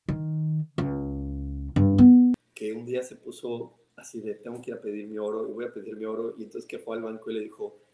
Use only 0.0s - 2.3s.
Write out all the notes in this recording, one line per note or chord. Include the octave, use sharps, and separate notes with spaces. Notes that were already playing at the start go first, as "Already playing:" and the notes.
D#3
C#2
G2
B3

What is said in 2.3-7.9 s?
que un día se puso así de, tengo que ir a pedir mi oro, y voy a pedir mi oro, y entonces que fue al banco y le dijo,